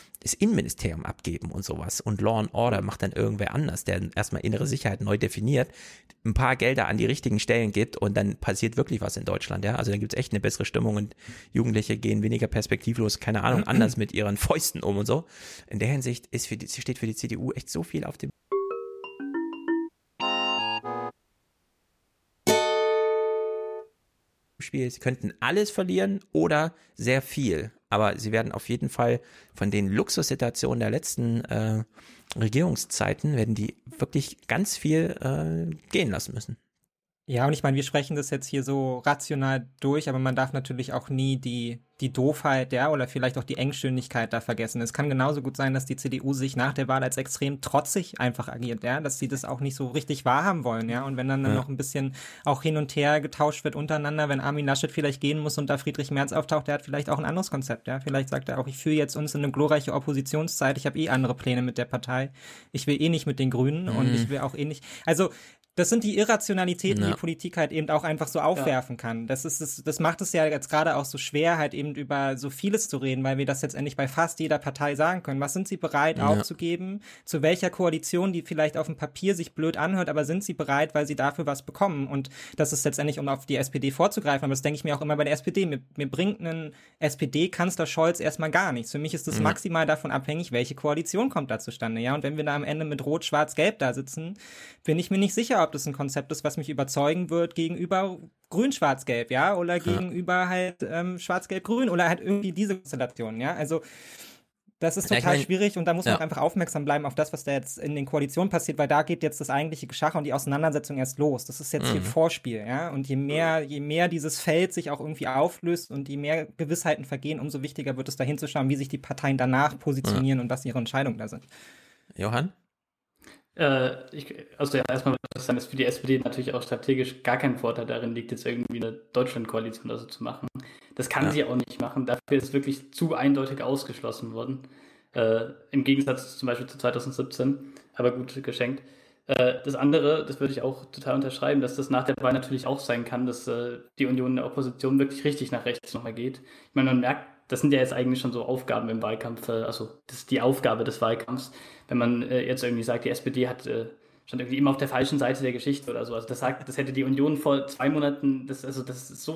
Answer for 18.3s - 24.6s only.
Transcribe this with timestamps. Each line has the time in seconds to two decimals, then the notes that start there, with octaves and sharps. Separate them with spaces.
18.52 G4
18.71 A#4
19.04 B5
19.20 C#4
19.34 E4
19.53 B5
19.68 E4
20.21 G#3 C4 F4 A#5
20.58 A2 G#5
20.84 A#2 B3 G#4
22.47 F#4 A4 D#5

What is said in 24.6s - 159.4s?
Spiel. Sie könnten alles verlieren oder sehr viel. Aber sie werden auf jeden Fall von den Luxussituationen der letzten äh, Regierungszeiten werden die wirklich ganz viel äh, gehen lassen müssen. Ja, und ich meine, wir sprechen das jetzt hier so rational durch, aber man darf natürlich auch nie die die Doofheit, ja, oder vielleicht auch die Engstirnigkeit da vergessen. Es kann genauso gut sein, dass die CDU sich nach der Wahl als extrem trotzig einfach agiert, ja, dass sie das auch nicht so richtig wahrhaben wollen, ja, und wenn dann, ja. noch ein bisschen auch hin und her getauscht wird untereinander, wenn Armin Laschet vielleicht gehen muss und da Friedrich Merz auftaucht, der hat vielleicht auch ein anderes Konzept, ja, vielleicht sagt er auch, ich führe jetzt uns in eine glorreiche Oppositionszeit, ich habe eh andere Pläne mit der Partei, ich will eh nicht mit den Grünen mhm. und ich will auch eh nicht, also das sind die Irrationalitäten, ja. die Politik halt eben auch einfach so aufwerfen ja. kann. Das ist das, das macht es ja jetzt gerade auch so schwer, halt eben über so vieles zu reden, weil wir das jetzt endlich bei fast jeder Partei sagen können. Was sind sie bereit ja. aufzugeben? Zu welcher Koalition, die vielleicht auf dem Papier sich blöd anhört, aber sind sie bereit, weil sie dafür was bekommen? Und das ist letztendlich, um auf die SPD vorzugreifen, aber das denke ich mir auch immer bei der SPD. Mir, mir bringt ein SPD-Kanzler Scholz erstmal gar nichts. Für mich ist das maximal davon abhängig, welche Koalition kommt da zustande. Ja, und wenn wir da am Ende mit Rot, Schwarz, Gelb da sitzen, bin ich mir nicht sicher, ob das ein Konzept ist, was mich überzeugen wird gegenüber Grün, Schwarz, Gelb, ja, oder ja. gegenüber halt ähm, Schwarz, Gelb, Grün oder halt irgendwie diese Konstellation, ja. Also das ist total ja, ich mein, schwierig und da muss man ja. einfach aufmerksam bleiben auf das, was da jetzt in den Koalitionen passiert, weil da geht jetzt das eigentliche Geschacher und die Auseinandersetzung erst los. Das ist jetzt mhm. hier Vorspiel, ja. Und je mehr, je mehr dieses Feld sich auch irgendwie auflöst und je mehr Gewissheiten vergehen, umso wichtiger wird es da hinzuschauen, wie sich die Parteien danach positionieren mhm. und was ihre Entscheidungen da sind. Johann? Äh, ich, also ja, erstmal würde ich sagen, dass für die SPD natürlich auch strategisch gar kein Vorteil darin liegt, jetzt irgendwie eine Deutschlandkoalition oder so zu machen. Das kann ja. sie auch nicht machen. Dafür ist wirklich zu eindeutig ausgeschlossen worden. Äh, Im Gegensatz zum Beispiel zu 2017. Aber gut geschenkt. Äh, das andere, das würde ich auch total unterschreiben, dass das nach der Wahl natürlich auch sein kann, dass äh, die Union der Opposition wirklich richtig nach rechts nochmal geht. Ich meine, man merkt das sind ja jetzt eigentlich schon so Aufgaben im Wahlkampf, äh, also das ist die Aufgabe des Wahlkampfs. Wenn man äh, jetzt irgendwie sagt, die SPD hat äh, stand irgendwie immer auf der falschen Seite der Geschichte oder so. Also das sagt, das hätte die Union vor zwei Monaten, das, also das ist so